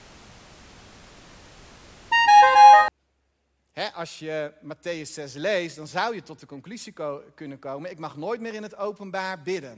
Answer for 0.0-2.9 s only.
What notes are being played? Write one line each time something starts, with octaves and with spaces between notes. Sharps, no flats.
A#5
G#5
C5
G#5
D#5